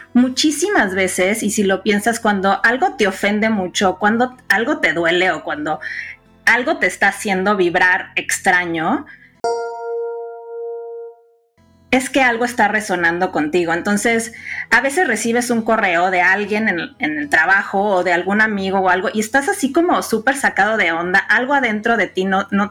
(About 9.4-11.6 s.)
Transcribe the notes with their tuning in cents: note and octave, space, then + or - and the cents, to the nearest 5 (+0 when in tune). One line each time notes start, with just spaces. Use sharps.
A#4 +0 F5 +0